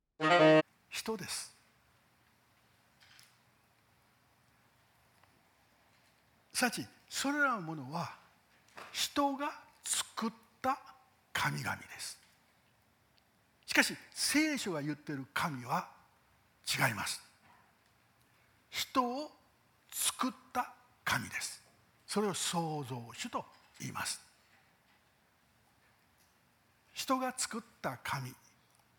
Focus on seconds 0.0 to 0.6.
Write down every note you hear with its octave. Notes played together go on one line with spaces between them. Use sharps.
D#3
F3
D#3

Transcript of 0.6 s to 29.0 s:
人です。さちそれらのものは人が作った神々です。しかし聖書が言ってる神は違います。人を作った神です。それを創造主と言います。人が作った神